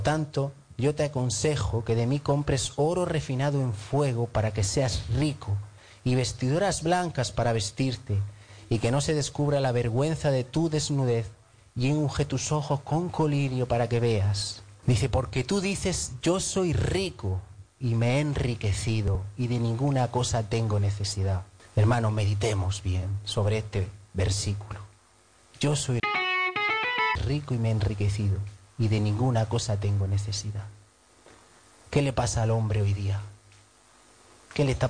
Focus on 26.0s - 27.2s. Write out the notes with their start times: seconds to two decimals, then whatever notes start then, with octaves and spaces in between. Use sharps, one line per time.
26.04 G#4
26.15 F#4
26.56 G#4
26.70 A4
26.84 B4
26.98 A4 B5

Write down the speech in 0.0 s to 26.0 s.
tanto, yo te aconsejo que de mí compres oro refinado en fuego para que seas rico, y vestiduras blancas para vestirte, y que no se descubra la vergüenza de tu desnudez, y unge tus ojos con colirio para que veas. Dice, porque tú dices, yo soy rico y me he enriquecido y de ninguna cosa tengo necesidad. Hermanos, meditemos bien sobre este versículo. Yo soy